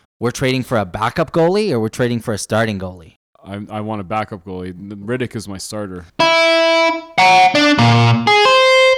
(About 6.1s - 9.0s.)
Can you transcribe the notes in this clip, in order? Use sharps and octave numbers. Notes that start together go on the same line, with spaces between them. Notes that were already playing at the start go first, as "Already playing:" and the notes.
E4
F#5 A#5
D4
A#2
G#4
C5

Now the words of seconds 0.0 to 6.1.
we're trading for a backup goalie or we're trading for a starting goalie, I, I want a backup goalie. Rittich is my starter.